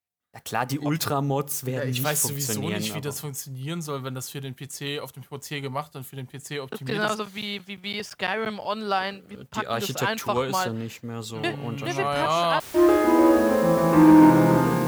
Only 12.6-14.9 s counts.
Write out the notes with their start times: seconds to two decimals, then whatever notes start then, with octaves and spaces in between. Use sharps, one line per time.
12.74 D#4 F4
12.89 G#4
13.03 B3 E4
13.18 C#5
13.34 A3
13.49 C4
13.63 E3
13.77 E3
13.93 F3 D#4
14.07 G#3
14.21 C3
14.37 C3
14.51 F3
14.66 A#3